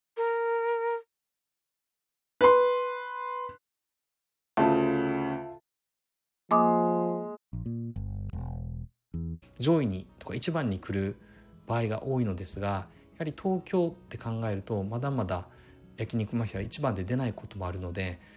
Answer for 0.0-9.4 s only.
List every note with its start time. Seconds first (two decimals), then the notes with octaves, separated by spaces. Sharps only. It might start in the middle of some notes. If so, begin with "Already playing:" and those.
0.17 A#4
2.41 B4 C6
4.57 D2 C#3 F4 E5 A5
6.51 F3 G#3 A#3 D6 D#6
7.53 A#1
7.66 A#2
7.96 G1
8.33 E1
9.14 E2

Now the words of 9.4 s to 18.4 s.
上位にとか一番に来る場合が多いのですがやはり東京って考えるとまだまだ焼肉マフィアは一番で出ないこともあるので